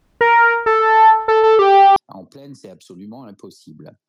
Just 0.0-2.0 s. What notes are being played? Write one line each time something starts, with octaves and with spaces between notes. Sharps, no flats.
A#4
A4
A4
A4
G4